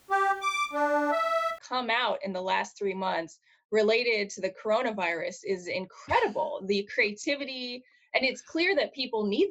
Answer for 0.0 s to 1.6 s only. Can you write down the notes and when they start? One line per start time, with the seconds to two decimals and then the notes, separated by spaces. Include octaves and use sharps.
0.10 G4
0.42 D6
0.73 D4
1.11 E5